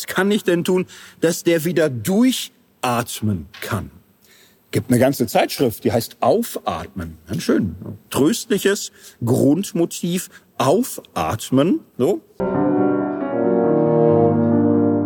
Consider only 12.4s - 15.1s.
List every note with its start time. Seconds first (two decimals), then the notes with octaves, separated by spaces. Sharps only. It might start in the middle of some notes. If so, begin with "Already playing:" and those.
Already playing: C3 F#3 G3
12.54 D3
12.66 B2
12.76 G3
12.99 E4
13.21 C#4
13.32 A#2
13.43 F#3
13.64 D#3
13.86 D#3
14.08 G#2
14.30 A#2 A#3
14.51 D4
14.63 A#2
14.73 G3